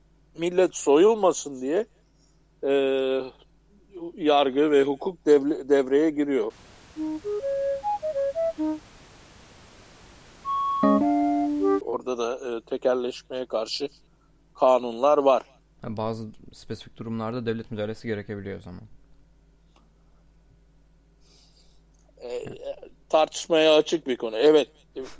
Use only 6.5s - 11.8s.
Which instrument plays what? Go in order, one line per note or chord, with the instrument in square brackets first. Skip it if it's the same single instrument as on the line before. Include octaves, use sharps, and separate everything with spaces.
[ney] D#4
G#4
C#5
G#5
D#5
C#5
E5
D#4
[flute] C#6
[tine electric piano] G#3 C#4 D#5
[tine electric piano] D4 [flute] F5
[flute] G4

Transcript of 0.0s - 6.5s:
millet soyulmasın diye e, yargı ve hukuk devle- devreye giriyor.